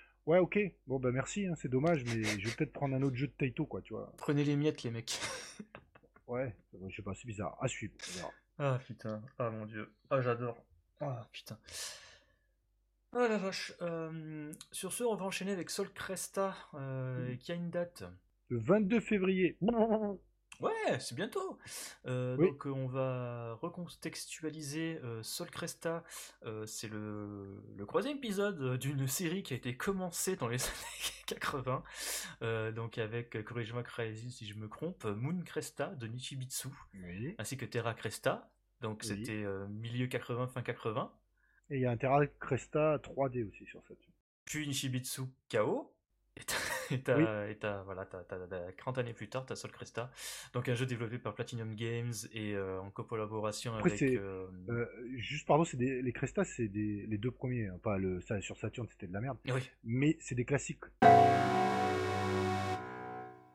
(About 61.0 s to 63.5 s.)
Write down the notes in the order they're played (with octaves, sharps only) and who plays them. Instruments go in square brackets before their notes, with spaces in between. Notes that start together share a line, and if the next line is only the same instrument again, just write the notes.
[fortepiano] B1 [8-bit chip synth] G2 F#4 [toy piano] C#4 C5 F5